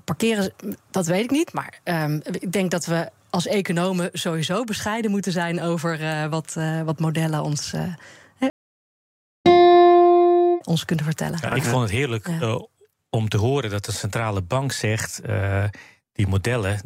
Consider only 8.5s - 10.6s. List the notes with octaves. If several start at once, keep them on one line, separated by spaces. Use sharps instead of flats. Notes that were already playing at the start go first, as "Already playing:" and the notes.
F4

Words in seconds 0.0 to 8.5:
parkeren, dat weet ik niet. Maar um, ik denk dat we als economen sowieso bescheiden moeten zijn over uh, wat, uh, wat modellen ons hè,